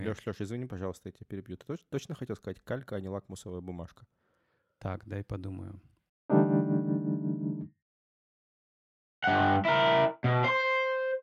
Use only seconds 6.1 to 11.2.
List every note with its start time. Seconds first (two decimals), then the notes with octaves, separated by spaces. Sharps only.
6.30 D3 E3 G3 A3 D4 D#4
9.24 G2 F#5
9.65 E4 A#4
10.24 B2
10.44 C5 C6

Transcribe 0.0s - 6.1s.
Леш, Леш, извини, пожалуйста, я тебя перебью. Ты точно, точно хотел сказать калька, а не лакмусовая бумажка? Так, дай подумаю.